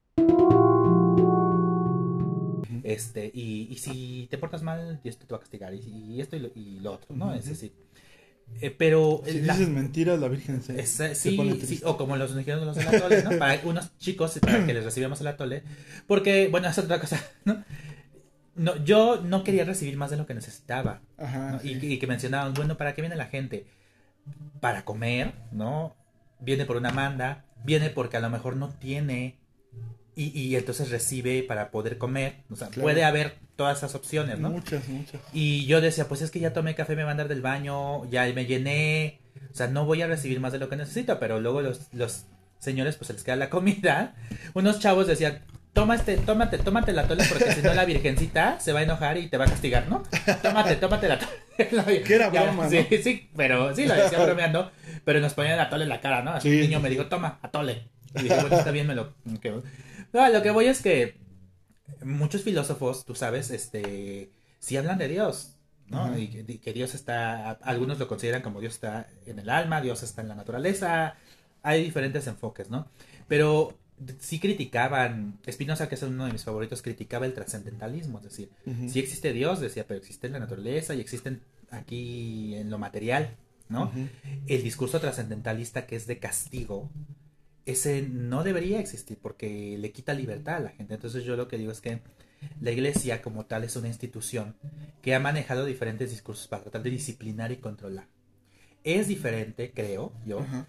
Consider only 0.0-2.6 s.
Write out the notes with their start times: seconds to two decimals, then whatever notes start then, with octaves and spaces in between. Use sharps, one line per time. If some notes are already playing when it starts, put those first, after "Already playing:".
0.18 E4
0.29 F4
0.39 F#4
0.50 A#2 F4 G4
0.84 F3 G#3
1.18 A#2 F#4 G#4
1.52 F3 G#3
1.86 C3
2.20 D#3 G#3